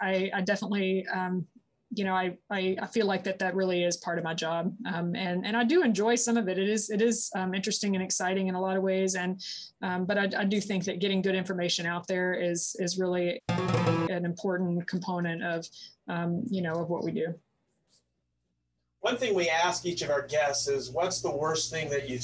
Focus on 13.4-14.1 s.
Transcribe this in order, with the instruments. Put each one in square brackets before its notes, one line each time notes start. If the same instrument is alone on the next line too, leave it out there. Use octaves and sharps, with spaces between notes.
[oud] F3
F#3
F#3
E3
F3
E3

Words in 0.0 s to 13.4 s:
I, I definitely um, you know, I, I, I feel like that that really is part of my job, um, and and I do enjoy some of it. It is it is um, interesting and exciting in a lot of ways, and um, but I, I do think that getting good information out there is is really